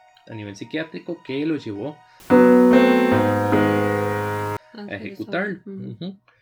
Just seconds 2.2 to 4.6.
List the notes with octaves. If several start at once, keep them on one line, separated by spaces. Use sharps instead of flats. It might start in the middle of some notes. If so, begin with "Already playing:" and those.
F#3 B3
A3 C4
G#2
D#3 G#3